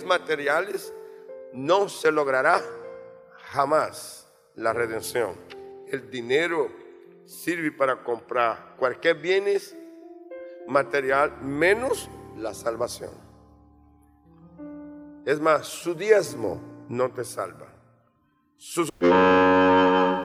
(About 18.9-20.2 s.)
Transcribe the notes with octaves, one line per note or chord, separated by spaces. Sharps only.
F2
F#2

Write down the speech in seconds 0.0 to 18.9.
materiales no se logrará jamás la redención. El dinero sirve para comprar cualquier bienes material menos la salvación. Es más, su diezmo no te salva. Sus